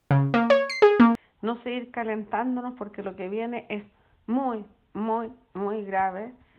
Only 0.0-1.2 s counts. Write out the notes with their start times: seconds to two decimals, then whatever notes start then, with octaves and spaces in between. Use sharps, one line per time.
0.11 C#3
0.34 A#3
0.50 C#5
0.70 C7
0.82 G#4
1.00 A#3